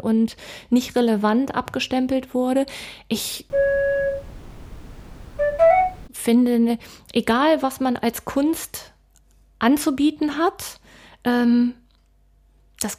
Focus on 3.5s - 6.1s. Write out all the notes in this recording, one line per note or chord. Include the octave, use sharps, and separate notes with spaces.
C#5
D5
E5
F#5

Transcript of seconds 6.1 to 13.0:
finde, ne, egal was man als Kunst anzubieten hat, ähm, das